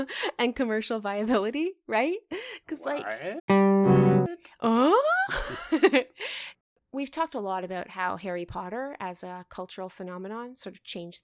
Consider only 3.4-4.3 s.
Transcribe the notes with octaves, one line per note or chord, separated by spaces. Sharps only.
G3
C#3 F#3 B3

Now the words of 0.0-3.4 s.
and commercial viability, right? Because like,